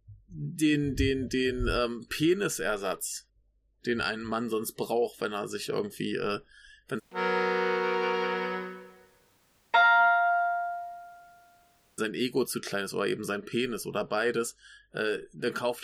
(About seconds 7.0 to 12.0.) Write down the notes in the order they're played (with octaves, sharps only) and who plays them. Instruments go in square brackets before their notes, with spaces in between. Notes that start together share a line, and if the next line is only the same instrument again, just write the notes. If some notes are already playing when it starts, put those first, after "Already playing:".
[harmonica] F#3 B3 A#4
[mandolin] F5 A#5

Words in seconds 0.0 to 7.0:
den, den, den ähm, Penisersatz, den ein Mann sonst braucht, wenn er sich irgendwie äh, wenn